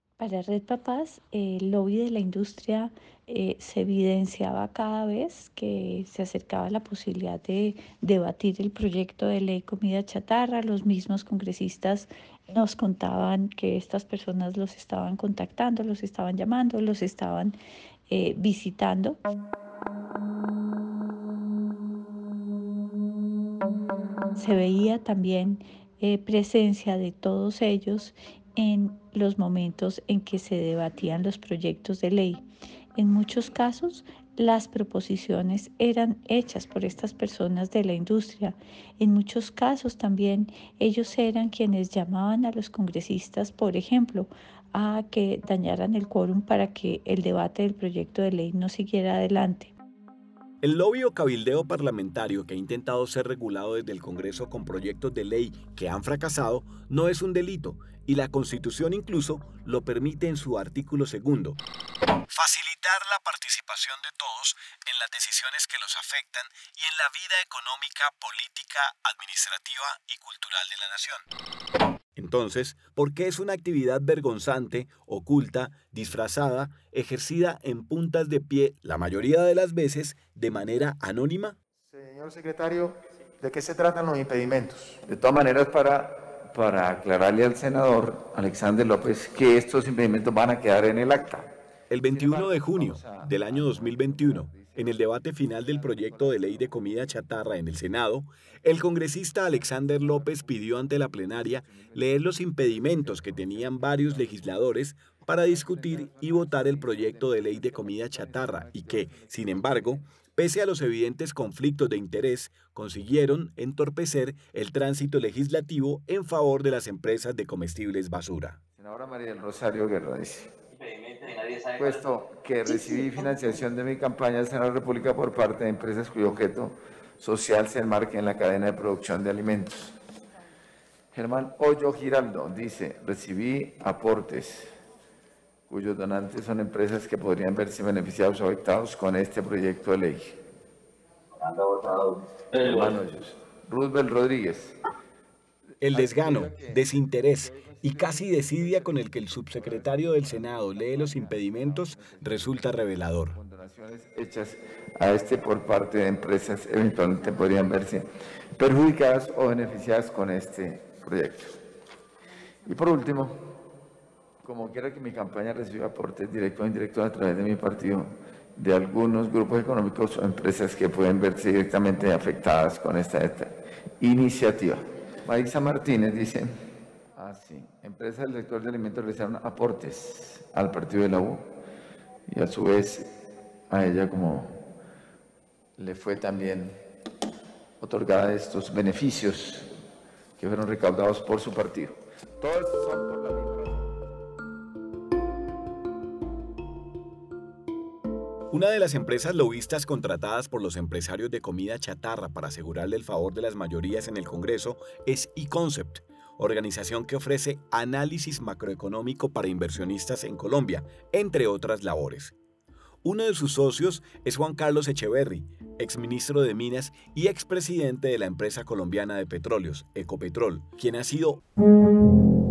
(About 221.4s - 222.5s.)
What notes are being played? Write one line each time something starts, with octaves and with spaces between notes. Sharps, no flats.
G#3
F1